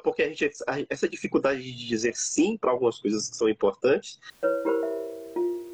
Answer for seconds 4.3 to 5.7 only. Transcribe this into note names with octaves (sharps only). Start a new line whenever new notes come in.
E4 B4 C#5
E4 G4 A#4 C5 B5
E5
F4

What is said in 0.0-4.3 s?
porque a gente, essa dificuldade de dizer sim para algumas coisas que são importantes